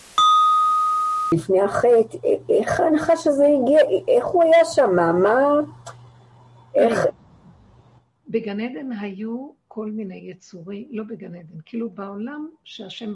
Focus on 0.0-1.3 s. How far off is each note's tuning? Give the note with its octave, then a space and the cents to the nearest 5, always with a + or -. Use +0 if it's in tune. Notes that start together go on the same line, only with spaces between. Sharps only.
D#6 +5